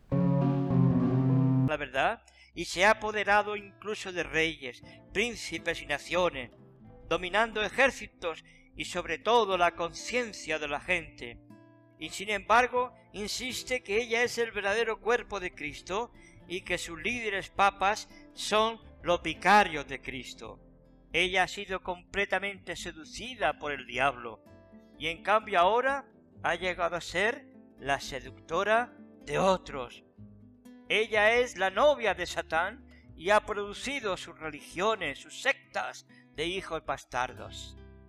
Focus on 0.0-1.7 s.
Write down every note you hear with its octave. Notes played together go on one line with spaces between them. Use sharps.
C#3 F3
A#3 C#4 F#4
C3 F3
B2
A#3 C#4 F#4
C3
E3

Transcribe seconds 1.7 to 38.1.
la verdad y se ha apoderado incluso de reyes, príncipes y naciones, dominando ejércitos y sobre todo la conciencia de la gente. y sin embargo insiste que ella es el verdadero cuerpo de Cristo y que sus líderes papas son los vicarios de Cristo. Ella ha sido completamente seducida por el diablo y en cambio ahora ha llegado a ser la seductora de otros. Ella es la novia de Satán y ha producido sus religiones, sus sectas de hijos bastardos.